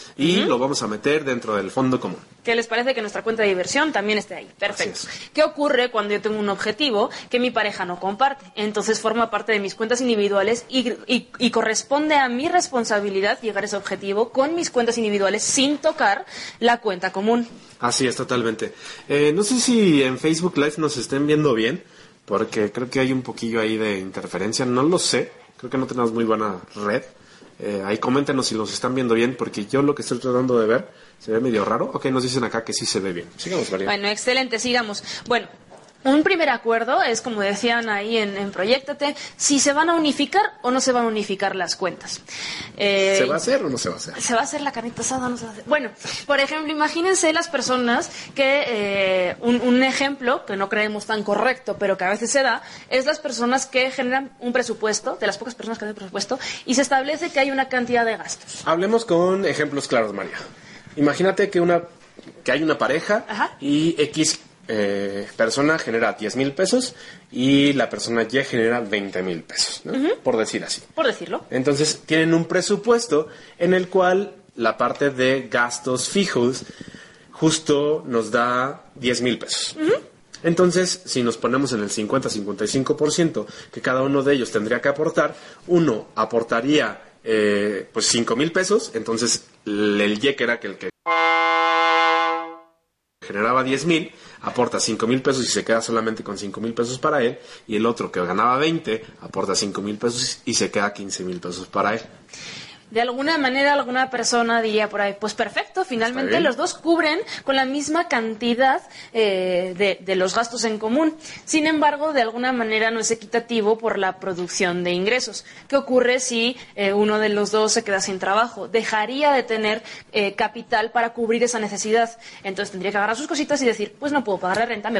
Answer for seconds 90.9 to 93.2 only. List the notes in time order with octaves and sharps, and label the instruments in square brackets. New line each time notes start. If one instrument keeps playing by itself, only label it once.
[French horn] E3 [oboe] C6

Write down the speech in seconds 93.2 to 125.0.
generaba 10 mil aporta 5 mil pesos y se queda solamente con 5 mil pesos para él, y el otro que ganaba 20 aporta 5 mil pesos y se queda 15 mil pesos para él. De alguna manera, alguna persona diría por ahí, pues perfecto, finalmente los dos cubren con la misma cantidad eh, de, de los gastos en común. Sin embargo, de alguna manera no es equitativo por la producción de ingresos. ¿Qué ocurre si eh, uno de los dos se queda sin trabajo? Dejaría de tener eh, capital para cubrir esa necesidad. Entonces tendría que agarrar sus cositas y decir, pues no puedo pagar la renta, me